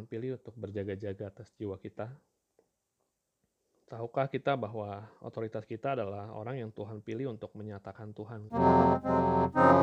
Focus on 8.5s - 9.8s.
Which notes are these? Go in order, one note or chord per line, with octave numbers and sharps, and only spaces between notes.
F2 C3 F#3 A#3
G#3
A#3
G#3 C4
F2 C3 F#3 G#3 C4
F#2 C#3 F3 C4 D#4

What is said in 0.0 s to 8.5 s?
pilih untuk berjaga-jaga atas jiwa kita? Tahukah kita bahwa otoritas kita adalah orang yang Tuhan pilih untuk menyatakan Tuhan